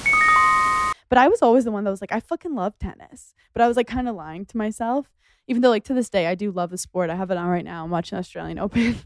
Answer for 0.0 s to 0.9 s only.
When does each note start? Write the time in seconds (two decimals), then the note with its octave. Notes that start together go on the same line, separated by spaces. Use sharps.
0.06 C#7
0.13 D#6
0.21 A#6
0.28 D#6
0.36 C6